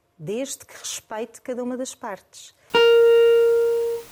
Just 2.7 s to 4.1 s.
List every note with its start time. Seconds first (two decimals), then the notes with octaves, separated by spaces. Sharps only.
2.75 A#4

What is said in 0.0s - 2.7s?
desde que respeite cada uma das partes.